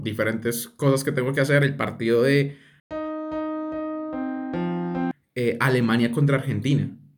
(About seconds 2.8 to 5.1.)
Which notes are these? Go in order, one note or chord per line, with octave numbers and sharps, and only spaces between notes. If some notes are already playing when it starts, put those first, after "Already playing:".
D#4
D#4
D#4
C4
F3
C4